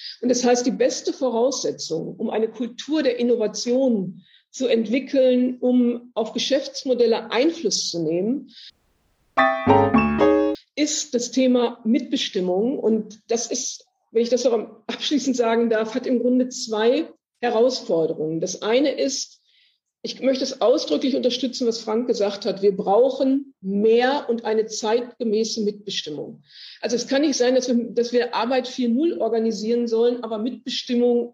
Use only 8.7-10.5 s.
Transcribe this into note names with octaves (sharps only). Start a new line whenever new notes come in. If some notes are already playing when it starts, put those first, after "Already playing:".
E5 G5 C#6 D#6 A6 B6
G#1 G#3 C#4 A4 G5 A#5
D2 C#6 E7
D#4 G#4 C#5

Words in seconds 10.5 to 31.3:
ist das Thema Mitbestimmung. Und das ist, wenn ich das noch abschließend sagen darf, hat im Grunde zwei Herausforderungen. Das eine ist, ich möchte es ausdrücklich unterstützen, was Frank gesagt hat. Wir brauchen mehr und eine zeitgemäße Mitbestimmung. Also es kann nicht sein, dass wir, dass wir Arbeit 4.0 organisieren sollen, aber Mitbestimmung